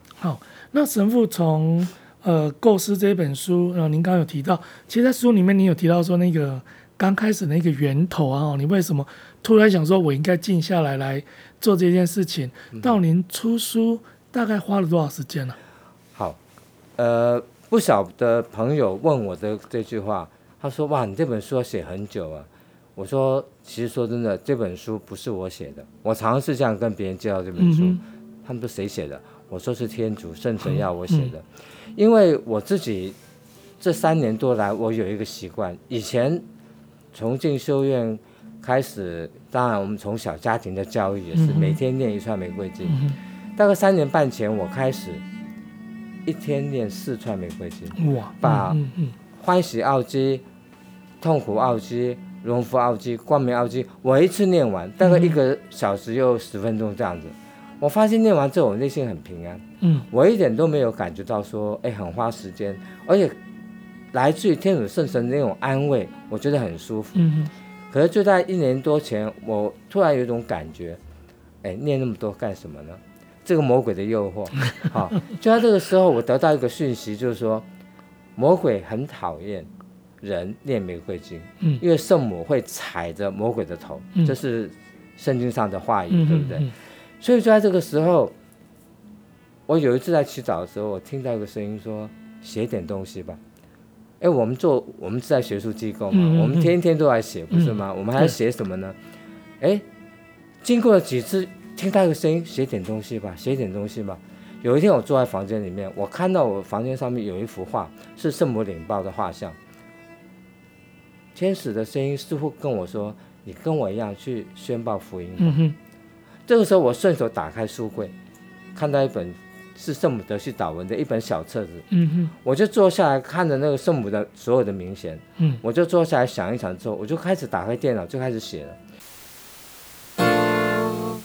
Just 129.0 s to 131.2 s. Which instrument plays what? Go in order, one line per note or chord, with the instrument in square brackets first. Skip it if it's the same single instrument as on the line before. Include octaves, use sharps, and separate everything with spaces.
[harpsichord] A#1 F3 C#6 [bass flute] A3 [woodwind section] D4 F4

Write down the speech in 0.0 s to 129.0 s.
好，那神父从呃构思这本书，呃，您刚刚有提到，其实在书里面您有提到说那个刚开始那个源头啊，你为什么突然想说我应该静下来来做这件事情？到您出书大概花了多少时间呢？好。呃，不少的朋友问我的这句话，他说：“哇，你这本书要写很久啊。”我说：“其实说真的，这本书不是我写的。我尝试这样跟别人介绍这本书，嗯、他们说谁写的？我说是天主圣神要我写的，因为我自己这三年多来，我有一个习惯，以前从进修院开始，当然我们从小家庭的教育也是每天念一串玫瑰经，嗯嗯、大概三年半前我开始一天念四串玫瑰经，哇，把欢喜奥迹、痛苦奥迹、荣福奥迹、光明奥迹，我一次念完，大概一个小时又十分钟这样子。我发现念完之后，我内心很平安。嗯，我一点都没有感觉到说，哎，很花时间，而且来自于天主圣神的那种安慰，我觉得很舒服。嗯。可是就在一年多前，我突然有一种感觉，哎，念那么多干什么呢？这个魔鬼的诱惑。好，就在这个时候，我得到一个讯息，就是说，魔鬼很讨厌人念玫瑰经，嗯，因为圣母会踩着魔鬼的头，嗯，这是圣经上的话语，嗯，对不对？所以就在这个时候，我有一次在洗澡的时候，我听到一个声音说：“写点东西吧。”哎，我们做我们是在学术机构嘛，我们天天都在写，不是吗？嗯、我们还要写什么呢？哎，经过了几次，听到一个声音：“写点东西吧，写点东西吧。”有一天我坐在房间里面，我看到我房间上面有一幅画，是圣母领报的画像。天使的声音似乎跟我说：“你跟我一样去宣报福音。”嗯哼。这个时候，我顺手打开书柜，看到一本是圣母德系祷文的一本小册子，嗯哼，我就坐下来看着那个圣母的所有的名衔，嗯，我就坐下来想一想之后，我就开始打开电脑就开始写了，